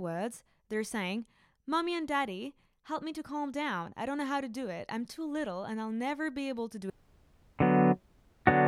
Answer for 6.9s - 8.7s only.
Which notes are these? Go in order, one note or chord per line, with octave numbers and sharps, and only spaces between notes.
D3 F#3 B3
D3 F#3 B3 D4 F#4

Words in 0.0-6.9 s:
words, they're saying, Mommy and Daddy, help me to calm down. I don't know how to do it. I'm too little and I'll never be able to do